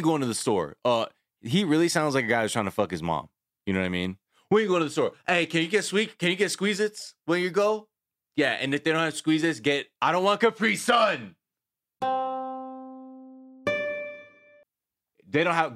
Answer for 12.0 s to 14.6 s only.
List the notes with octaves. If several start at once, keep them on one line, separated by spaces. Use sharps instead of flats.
C4
D5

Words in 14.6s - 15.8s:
They don't have